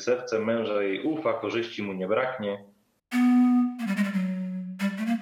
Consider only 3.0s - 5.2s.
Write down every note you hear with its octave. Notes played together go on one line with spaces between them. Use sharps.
B3
A#3
G3
G#3
G3
F#3
G3
A3
A#3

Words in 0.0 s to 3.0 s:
serce męża jej ufa, korzyści mu nie braknie,